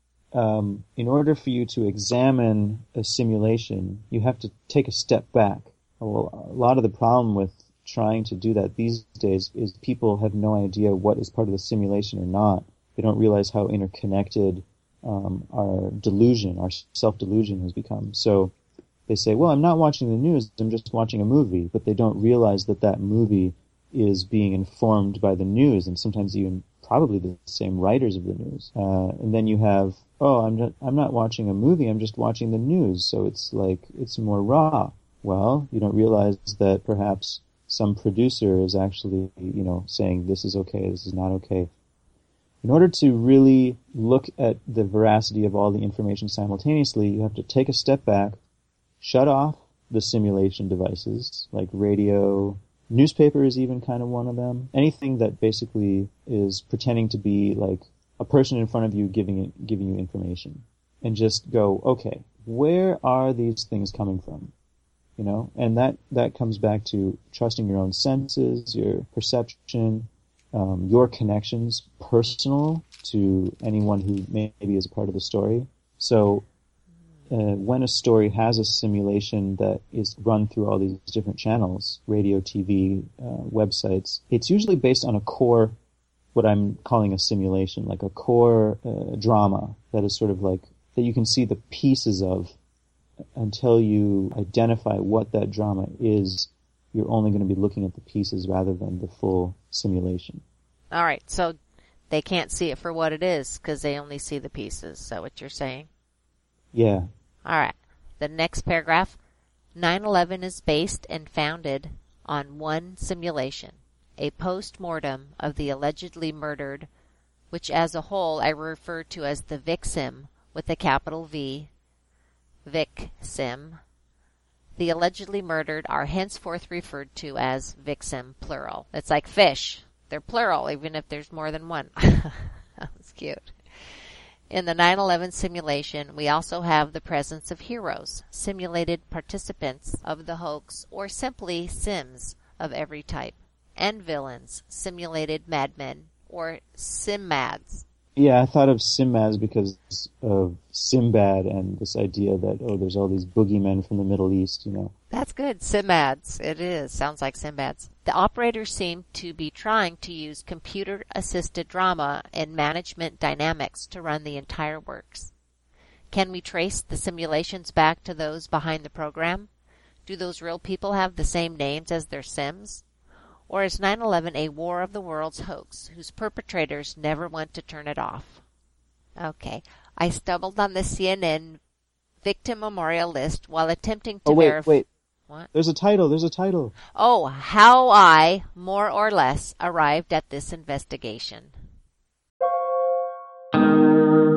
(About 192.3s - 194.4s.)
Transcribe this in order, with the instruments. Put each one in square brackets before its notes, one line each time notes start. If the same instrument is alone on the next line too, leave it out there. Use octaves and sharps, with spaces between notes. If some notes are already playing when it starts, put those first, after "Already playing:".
[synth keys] C5 F5 C#6
[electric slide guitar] D#3 [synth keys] G#3 B3 A#4